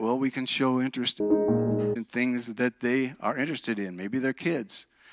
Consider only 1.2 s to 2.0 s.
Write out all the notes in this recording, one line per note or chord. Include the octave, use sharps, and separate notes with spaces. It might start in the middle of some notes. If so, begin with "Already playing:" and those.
Already playing: G#3 D#4
D#4
A#2
G#3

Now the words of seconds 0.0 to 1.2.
Well, we can show interest